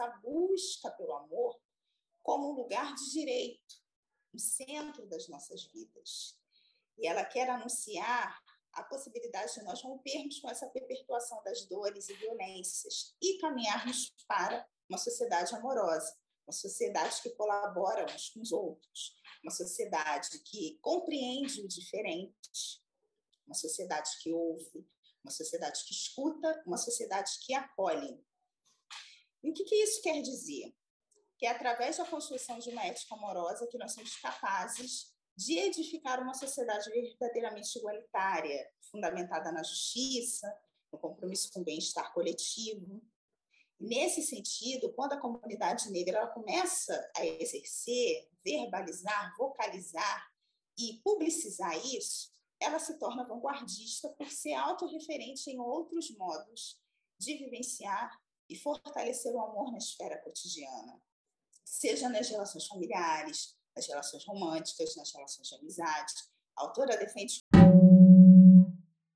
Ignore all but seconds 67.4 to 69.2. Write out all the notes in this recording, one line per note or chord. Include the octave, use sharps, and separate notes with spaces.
F3 F#3